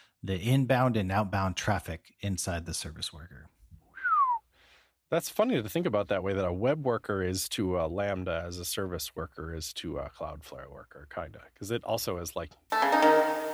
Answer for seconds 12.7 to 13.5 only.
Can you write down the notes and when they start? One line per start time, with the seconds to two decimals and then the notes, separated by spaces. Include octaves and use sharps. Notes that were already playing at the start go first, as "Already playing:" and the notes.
12.72 A3
12.82 C#3
12.92 D#4
13.02 D#3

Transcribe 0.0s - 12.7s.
the inbound and outbound traffic inside the service worker. That's funny to think about that way. That a web worker is to a Lambda as a service worker is to a Cloudflare worker, kind of, because it also is like